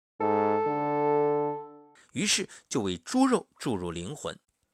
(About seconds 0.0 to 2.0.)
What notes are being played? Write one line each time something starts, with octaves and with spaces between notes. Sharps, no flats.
G#2 A4
D3